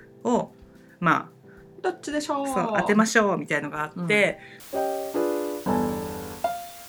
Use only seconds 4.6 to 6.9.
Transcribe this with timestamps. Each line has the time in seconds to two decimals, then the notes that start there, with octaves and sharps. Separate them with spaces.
4.73 C#4 G4 D#5 G5
5.14 D4 F4 G#4 B4
5.66 G1 E2 A4 G#5 A5
6.44 F5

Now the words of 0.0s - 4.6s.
をまどっちでしょう？う当てましょうみたいのがあって、